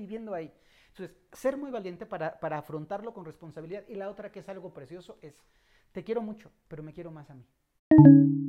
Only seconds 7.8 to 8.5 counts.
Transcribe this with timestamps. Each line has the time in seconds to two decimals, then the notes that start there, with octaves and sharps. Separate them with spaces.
7.91 D#4
7.98 D3
8.05 C#4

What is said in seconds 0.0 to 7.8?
viviendo ahí. Entonces, ser muy valiente para, para afrontarlo con responsabilidad. Y la otra que es algo precioso es, te quiero mucho, pero me quiero más a mí.